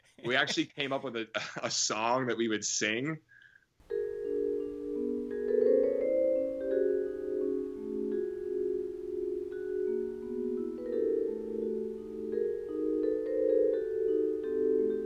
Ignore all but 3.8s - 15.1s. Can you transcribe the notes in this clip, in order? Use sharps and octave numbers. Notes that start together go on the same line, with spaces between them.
F#4 G#4 A#4
D4
D4
B3
F#4 G#4 A#4
A4 B4
B4
C#4 A#4 C5
B4 C#5
E4 C5 D5
C#4
G4
F#4 G#4
D#4
C#4
A3
F4 F#4 G#4
C#4
F4
D4
D4 F#4 G#4
A#3
B3
E4
B4
A#4
D4 G4 A4
A3
F#4
D#4
F#4 G#4 A#4
D#4
F#4 A4 B4
A#4 C5
D#4
G#4 A#4
F#4 G4 A4
D#4
C4 G4 A4
A3
G4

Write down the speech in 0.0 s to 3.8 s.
we actually came up with a, a song that we would sing.